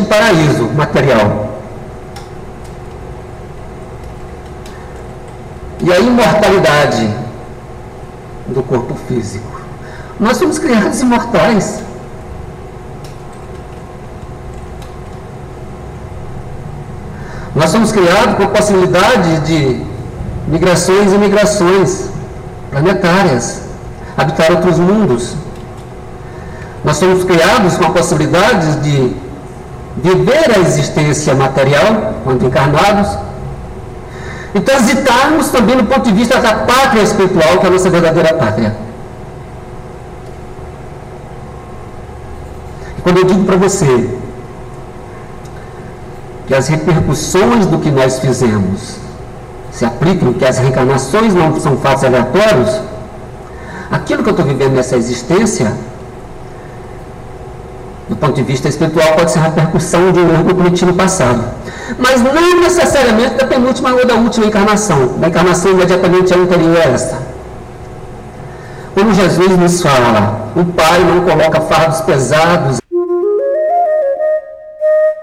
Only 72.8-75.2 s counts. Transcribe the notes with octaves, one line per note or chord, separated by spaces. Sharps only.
F4
F4
G#4
C#5
D#5
F5
D#5
C#5
D#5
D#5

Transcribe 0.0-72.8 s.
o paraíso material. E a imortalidade do corpo físico. Nós somos criados imortais. Nós somos criados com a possibilidade de migrações e migrações planetárias, habitar outros mundos. Nós somos criados com a possibilidade de viver a existência material, quando encarnados, e transitarmos também do ponto de vista da pátria espiritual, que é a nossa verdadeira pátria. Quando eu digo para você que as repercussões do que nós fizemos se aplicam, que as reencarnações não são fatos aleatórios, aquilo que eu estou vivendo nessa existência, ponto de vista espiritual, pode ser uma repercussão de um erro cometido no passado. Mas não necessariamente da penúltima ou da última encarnação, da encarnação imediatamente anterior a esta. Quando Jesus nos fala, o Pai não coloca fardos pesados